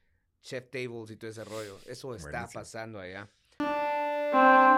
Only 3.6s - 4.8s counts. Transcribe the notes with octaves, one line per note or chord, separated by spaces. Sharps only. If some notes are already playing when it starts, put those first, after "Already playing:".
Already playing: D4
C4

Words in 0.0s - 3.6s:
Chef Tables y todo ese rollo, eso está pasando allá.